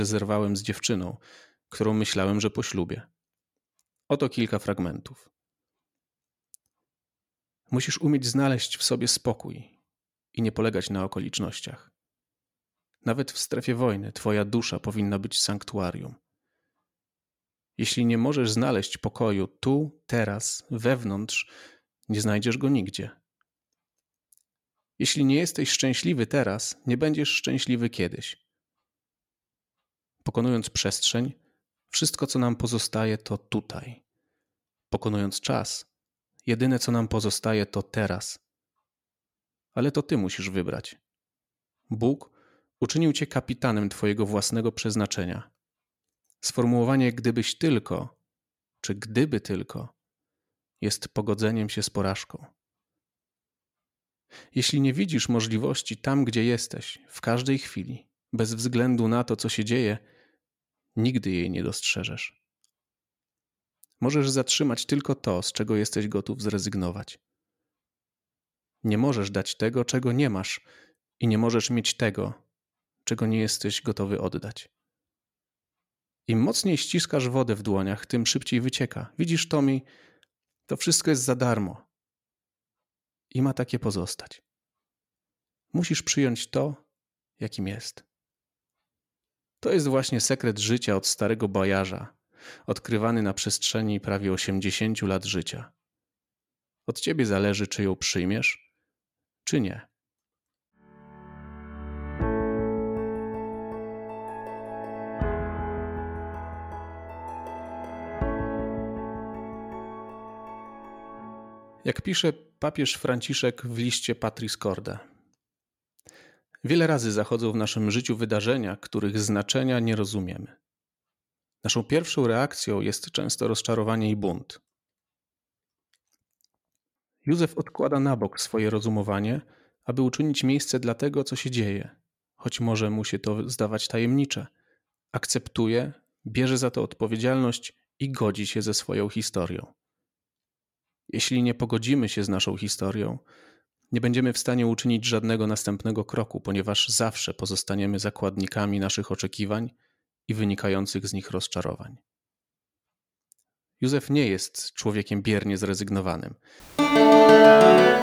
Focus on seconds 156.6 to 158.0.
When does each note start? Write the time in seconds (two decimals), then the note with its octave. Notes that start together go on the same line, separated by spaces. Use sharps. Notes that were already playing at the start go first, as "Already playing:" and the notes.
156.79 D4
156.95 A3
157.12 D4
157.29 A3
157.44 D3
157.61 F#3
157.78 B3